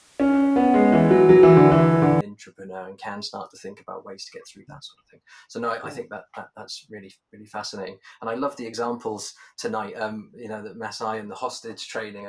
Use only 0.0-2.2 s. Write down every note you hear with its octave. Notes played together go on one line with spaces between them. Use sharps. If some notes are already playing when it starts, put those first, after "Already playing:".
C#4
B3
G#3
E3
F#3
F#3
E3
D3
E3
D3